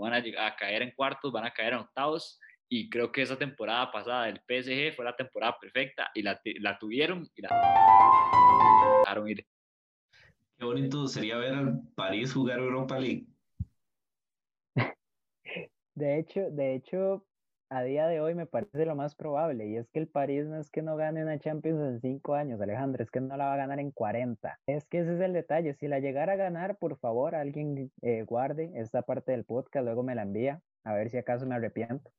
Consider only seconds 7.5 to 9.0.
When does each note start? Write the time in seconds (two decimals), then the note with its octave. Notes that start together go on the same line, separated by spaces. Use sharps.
7.51 F5
7.63 G5
7.76 A5
7.88 B5
8.00 C6
8.33 B5
8.49 C6
8.60 A5
8.65 B5
8.82 C5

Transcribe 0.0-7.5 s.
van a, llegar, a caer en cuartos, van a caer en octavos, y creo que esa temporada pasada del PSG fue la temporada perfecta y la, la tuvieron y la